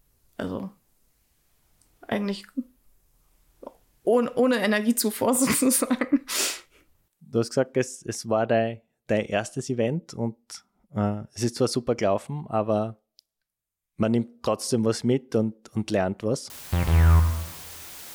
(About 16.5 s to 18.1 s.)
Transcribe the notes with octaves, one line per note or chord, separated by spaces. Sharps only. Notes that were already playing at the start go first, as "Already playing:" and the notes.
F2
E2